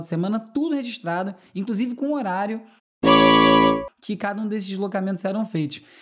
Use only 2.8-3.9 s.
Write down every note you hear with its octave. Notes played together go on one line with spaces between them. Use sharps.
A1 C#5 B5 D6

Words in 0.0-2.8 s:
de semana, tudo registrado, inclusive com horário